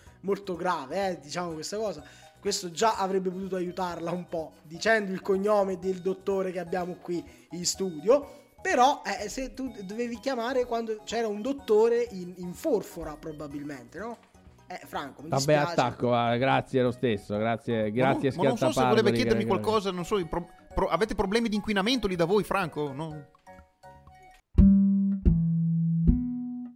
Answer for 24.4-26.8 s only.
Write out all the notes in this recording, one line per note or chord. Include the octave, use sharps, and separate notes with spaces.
G3
E3
B3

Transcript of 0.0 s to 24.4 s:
molto grave, eh, diciamo questa cosa. Questo già avrebbe potuto aiutarla un po', dicendo il cognome del dottore che abbiamo qui in studio. Però eh, se tu dovevi chiamare quando c'era un dottore in, in forfora, probabilmente, no? Eh, Franco, mi Vabbè, dispiace. attacco, va, grazie lo stesso, grazie, Ma grazie non, ma non so se voleva chiedermi qualcosa, non so, pro- pro- avete problemi di inquinamento lì da voi, Franco? No,